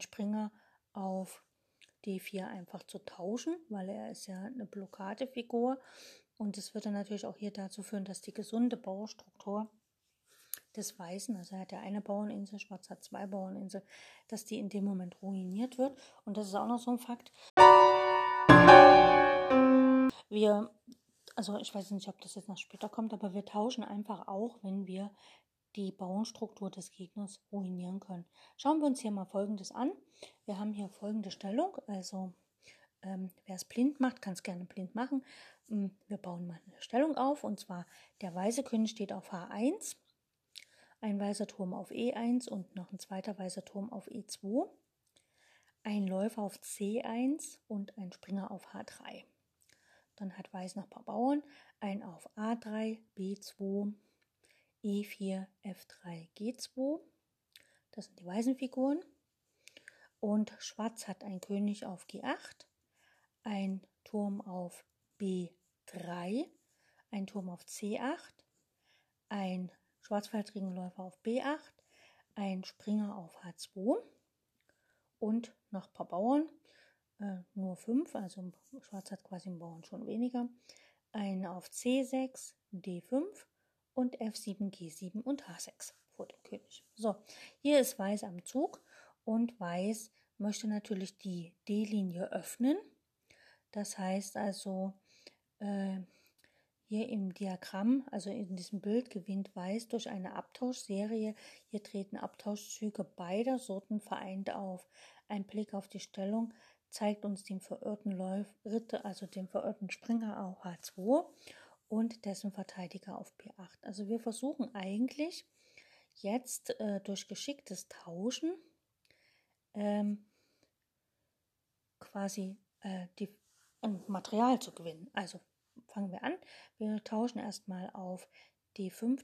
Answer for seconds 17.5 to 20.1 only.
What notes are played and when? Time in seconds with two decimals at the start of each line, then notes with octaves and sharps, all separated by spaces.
17.57 F#4 D5 A#5 B5
18.49 A#1 D4 C6 G#6
18.67 F#4 C#5 D5 G5 G#5
19.50 C4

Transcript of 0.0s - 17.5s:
Springer auf D4 einfach zu tauschen, weil er ist ja eine Blockadefigur. Und es wird dann natürlich auch hier dazu führen, dass die gesunde Bauerstruktur des Weißen, also er hat ja eine Bauerninsel, Schwarz hat zwei Bauerninsel, dass die in dem Moment ruiniert wird. Und das ist auch noch so ein Fakt.